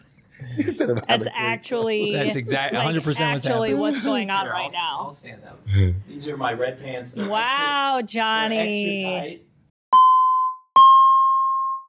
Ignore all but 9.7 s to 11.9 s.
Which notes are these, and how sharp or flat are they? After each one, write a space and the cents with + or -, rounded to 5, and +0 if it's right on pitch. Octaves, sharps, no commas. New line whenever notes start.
C6 -30
C6 +35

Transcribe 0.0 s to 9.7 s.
That's actually That's exactly 100 percent what's actually happening. what's going on Here, right I'll- now. I'll stand up. These are my red pants. They're Wow, extra- they're Johnny.